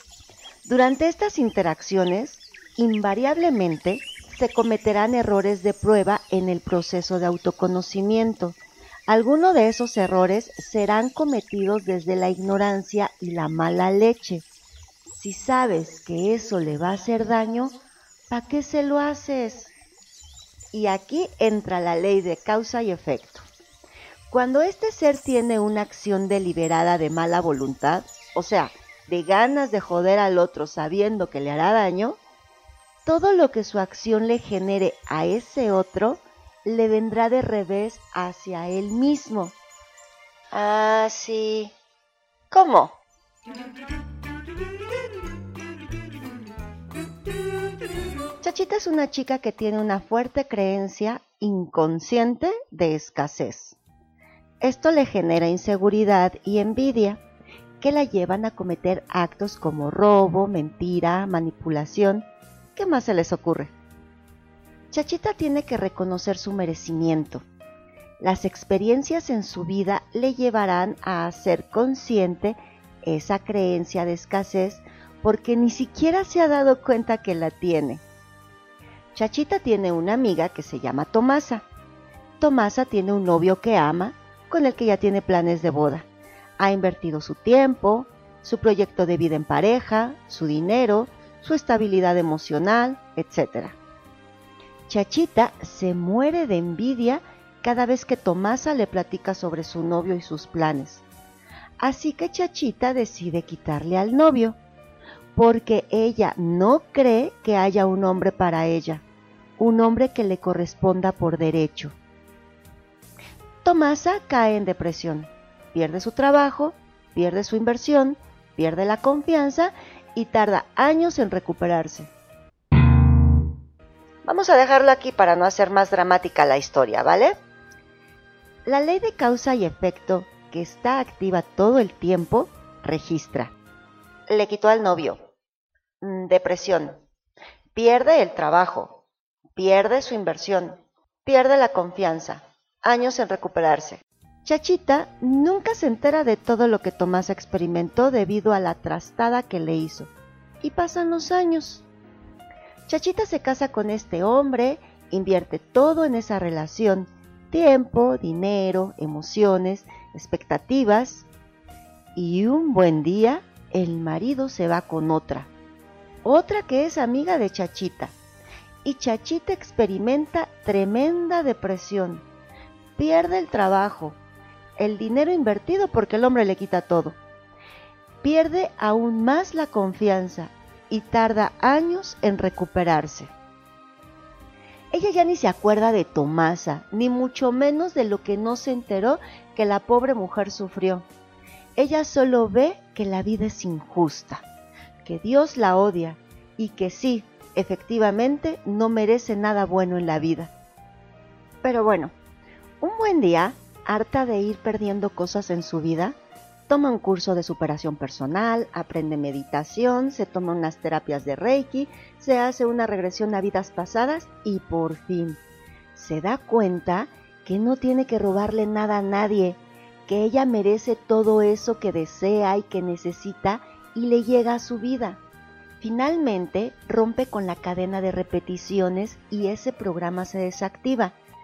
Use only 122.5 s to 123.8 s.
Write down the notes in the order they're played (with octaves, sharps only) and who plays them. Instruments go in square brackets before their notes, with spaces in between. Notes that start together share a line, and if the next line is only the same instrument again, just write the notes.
[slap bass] D#2 C3 D#3